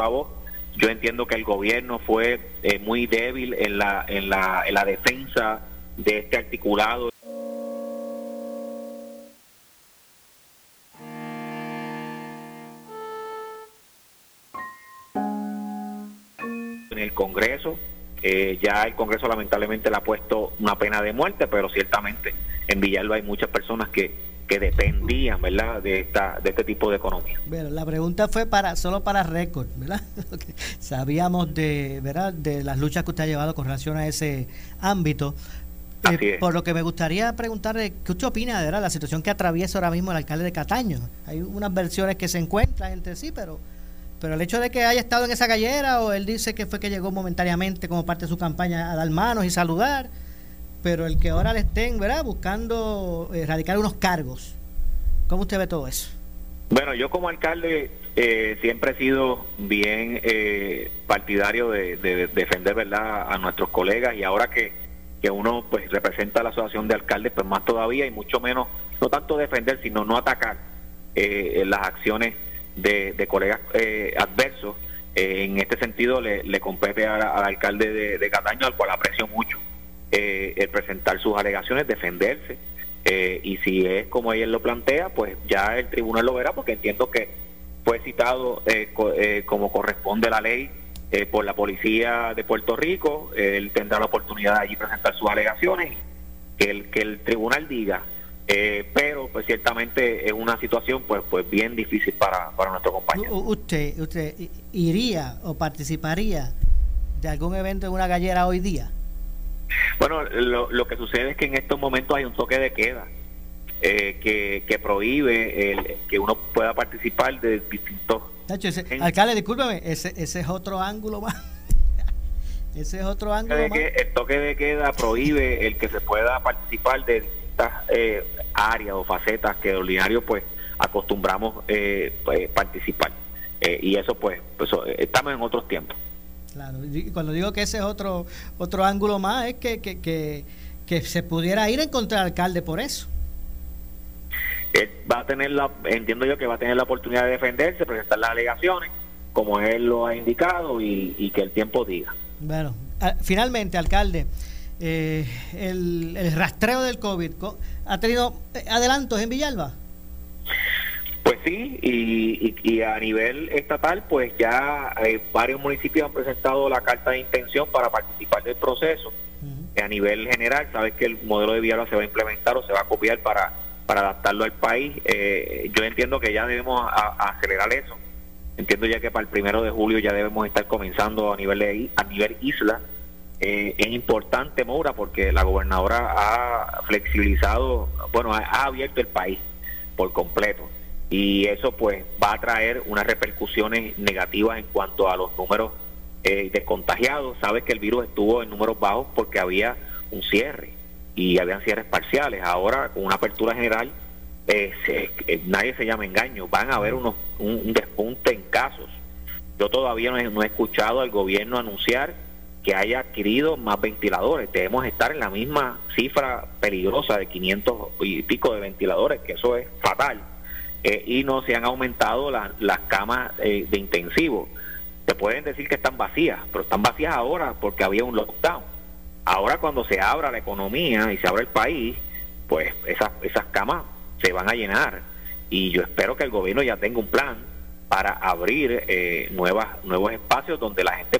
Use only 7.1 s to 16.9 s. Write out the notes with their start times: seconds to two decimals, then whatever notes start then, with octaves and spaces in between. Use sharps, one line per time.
7.24 A#3 D4 C5 C#5
10.99 D#3 A#3 F4 A5
12.88 A4
14.54 C6 A#6
15.15 G#3 C#4 F#5 G#5
16.39 A#3 C#6 A6 D#7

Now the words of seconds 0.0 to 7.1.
la voz. Yo entiendo que el gobierno fue eh, muy débil en la, en, la, en la defensa de este articulado